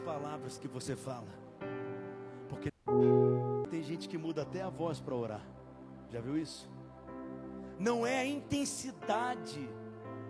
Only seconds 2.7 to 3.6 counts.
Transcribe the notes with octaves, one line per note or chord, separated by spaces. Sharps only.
B2 G#4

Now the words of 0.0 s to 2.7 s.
palavras que você fala, porque